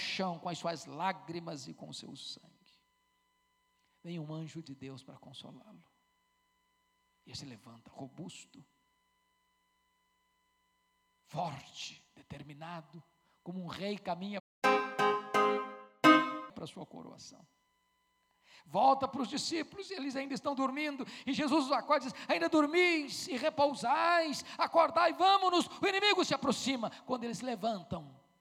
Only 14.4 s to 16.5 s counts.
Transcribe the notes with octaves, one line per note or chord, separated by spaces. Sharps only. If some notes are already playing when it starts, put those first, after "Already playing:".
G#3 C4
G#3 C4
G#3 C4
C4 D#4